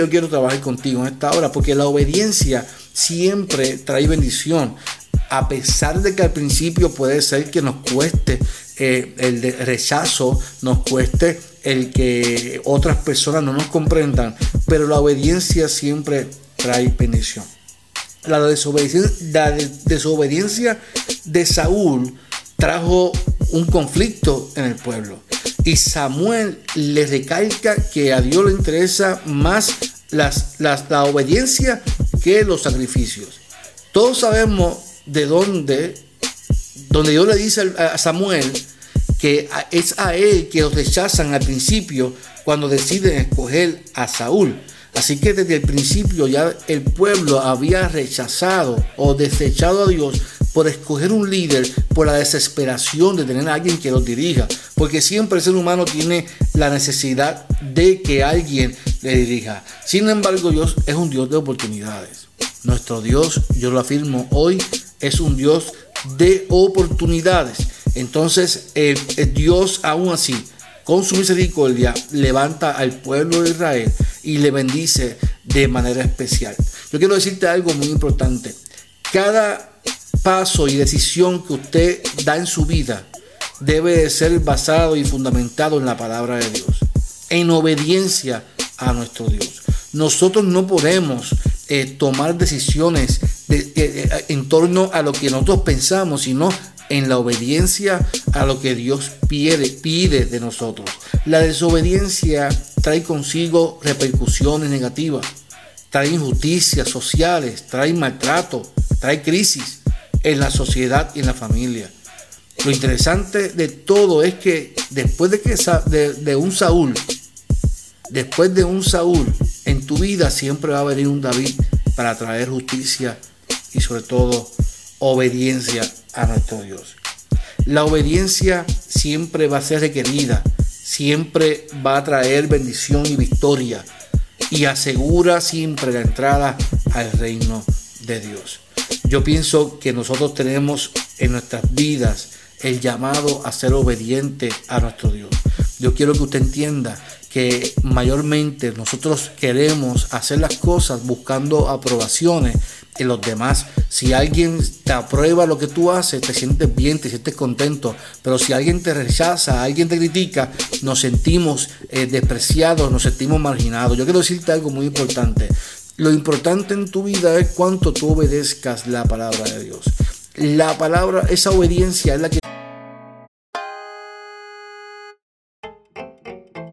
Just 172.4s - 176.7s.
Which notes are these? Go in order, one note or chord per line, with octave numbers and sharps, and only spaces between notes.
B2 A3 C#4
F4 G#4 D#5 G5 F#6
G#3 G#4 A4
G3 A3 B3 C4
F#3 G3 A#3
E3 A3 C5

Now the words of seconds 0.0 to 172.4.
yo quiero trabajar contigo en esta hora, porque la obediencia siempre trae bendición a pesar de que al principio puede ser que nos cueste el rechazo, nos cueste el que otras personas no nos comprendan, pero la obediencia siempre trae bendición. La desobediencia, de Saúl trajo un conflicto en el pueblo. Y Samuel le recalca que a Dios le interesa más las, la obediencia que los sacrificios. Todos sabemos de dónde, donde Dios le dice a Samuel que es a él que los rechazan al principio cuando deciden escoger a Saúl. Así que desde el principio ya el pueblo había rechazado o desechado a Dios por escoger un líder, por la desesperación de tener a alguien que los dirija. Porque siempre el ser humano tiene la necesidad de que alguien le dirija. Sin embargo, Dios es un Dios de oportunidades. Nuestro Dios, yo lo afirmo hoy, es un Dios de oportunidades. Entonces, Dios aún así, con su misericordia, levanta al pueblo de Israel y le bendice de manera especial. Yo quiero decirte algo muy importante. Cada paso y decisión que usted da en su vida debe de ser basado y fundamentado en la palabra de Dios, en obediencia a nuestro Dios. Nosotros no podemos eh, tomar decisiones eh, eh, en torno a lo que nosotros pensamos, sino en la obediencia a lo que Dios pide, pide de nosotros. La desobediencia trae consigo repercusiones negativas, trae injusticias sociales, trae maltrato, trae crisis en la sociedad y en la familia. Lo interesante de todo es que después de, que, de un Saúl, después de un Saúl, en tu vida siempre va a venir un David para traer justicia y sobre todo obediencia a nuestro Dios. La obediencia siempre va a ser requerida, siempre va a traer bendición y victoria y asegura siempre la entrada al reino de Dios. Yo pienso que nosotros tenemos en nuestras vidas el llamado a ser obediente a nuestro Dios. Yo quiero que usted entienda que mayormente nosotros queremos hacer las cosas buscando aprobaciones en los demás. Si alguien te aprueba lo que tú haces, te sientes bien, te sientes contento. Pero si alguien te rechaza, alguien te critica, nos sentimos eh, despreciados, nos sentimos marginados. Yo quiero decirte algo muy importante. Lo importante en tu vida es cuánto tú obedezcas la palabra de Dios. La palabra, esa obediencia es la que